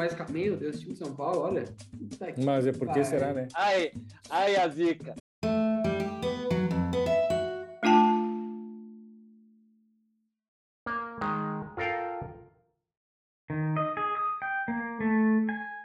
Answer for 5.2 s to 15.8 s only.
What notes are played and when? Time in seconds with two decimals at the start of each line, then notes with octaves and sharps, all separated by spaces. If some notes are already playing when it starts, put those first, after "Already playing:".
5.43 A3
5.84 G3
6.00 G4
6.22 B3
6.51 F#3
6.71 F2
6.93 B3
7.06 E5
7.30 F#4
7.83 A3 D4 F4 G5 A5
10.86 A#3
11.21 D#3 G#3
11.77 F4 A4 A#4 F5 G5
13.50 D#3
13.77 D#5
13.97 G#4
14.17 D#6
14.42 G5
14.68 A#3
15.00 A3
15.49 G#5